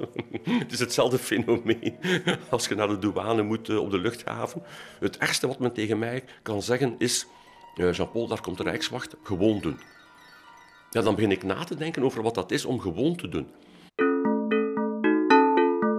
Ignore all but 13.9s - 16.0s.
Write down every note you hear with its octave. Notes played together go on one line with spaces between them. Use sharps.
C#4 F4 A4
A3
C#4 A4
A3
D#4 F#4 A4
C#4 A4 A5
F4 A4
A3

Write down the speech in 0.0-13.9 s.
het is hetzelfde fenomeen als je naar de douane moet uh, op de luchthaven. Het ergste wat men tegen mij kan zeggen is: uh, Jean-Paul, daar komt de Rijkswacht, gewoon doen. Ja, dan begin ik na te denken over wat dat is om gewoon te doen.